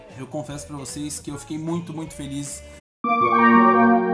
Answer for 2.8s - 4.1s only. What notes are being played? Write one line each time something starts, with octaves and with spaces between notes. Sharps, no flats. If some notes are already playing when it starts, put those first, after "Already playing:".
A#3 D6
A#2 C#6
G5
A#2 A#5
F#3
A#3 G5
A#3